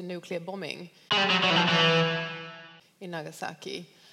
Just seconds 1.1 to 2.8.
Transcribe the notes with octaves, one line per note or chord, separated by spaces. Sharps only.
G#3
G3
F#3
F#3
E3
F3
E3